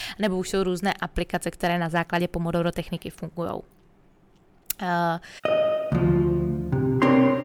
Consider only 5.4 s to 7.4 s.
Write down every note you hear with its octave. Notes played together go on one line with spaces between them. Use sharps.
D#5
D2 F3
C3
C4 D4 A#4 C#5 C6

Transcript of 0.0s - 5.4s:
nebo už jsou různé aplikace, které na základě Pomodoro techniky fungují. Uh,